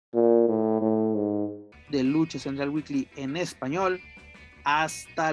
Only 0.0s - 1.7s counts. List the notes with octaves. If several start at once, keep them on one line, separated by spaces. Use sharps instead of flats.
A#2
A2
A2
G#2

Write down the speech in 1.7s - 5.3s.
de Lucha Central Weekly en español. Hasta